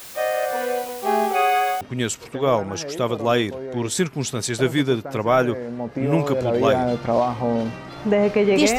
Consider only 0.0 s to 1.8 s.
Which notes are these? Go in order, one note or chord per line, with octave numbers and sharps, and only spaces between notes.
C5 D5 D#5 F#5
B3 B4
A3 G4 G#4
G#4 C#5 F#5 D#6